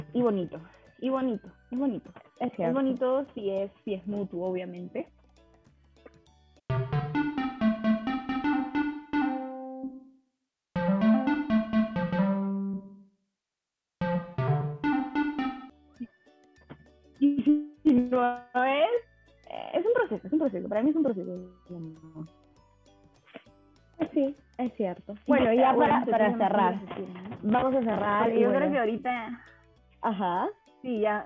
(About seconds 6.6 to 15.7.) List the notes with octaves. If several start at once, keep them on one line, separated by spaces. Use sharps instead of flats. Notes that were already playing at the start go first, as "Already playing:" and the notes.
C3
D3
D4
C4
A3
A3
C4
C4
D4
C4
D4
D4
C4
F3
G3
A3
C4
D4
A3
A3
F3
F3
G3
F3
C3
D3
D4
C4
D4
C4